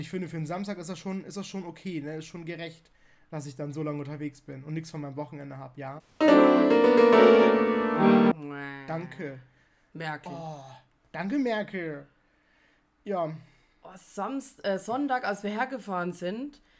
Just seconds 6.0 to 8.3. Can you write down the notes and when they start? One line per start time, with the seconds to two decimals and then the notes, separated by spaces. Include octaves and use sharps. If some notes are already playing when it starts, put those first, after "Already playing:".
6.21 D#4
6.28 F#3 A3 C4 D4 E4
6.70 A#3
6.84 B3
6.97 A#3
7.12 A3 C#4 F#4 A#4 D5
7.96 D#3 G3 A#3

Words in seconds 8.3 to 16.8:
Nee. Danke. Merkel. Oh, danke, Merkel. Ja. Oh, Samst äh, Sonntag, als wir hergefahren sind,